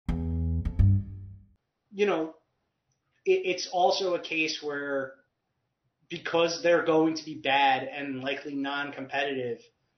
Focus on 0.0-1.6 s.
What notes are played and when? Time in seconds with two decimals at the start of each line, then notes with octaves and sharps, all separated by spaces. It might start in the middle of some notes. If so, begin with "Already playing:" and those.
0.09 E2
0.65 F2
0.79 G2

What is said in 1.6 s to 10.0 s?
you know, it, it's also a case where because they're going to be bad and likely non-competitive,